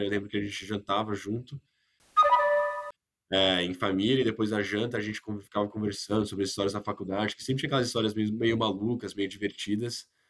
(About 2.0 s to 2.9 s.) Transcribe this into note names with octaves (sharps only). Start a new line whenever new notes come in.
D#6
D5
B5
D5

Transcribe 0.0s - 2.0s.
Eu lembro que a gente jantava junto,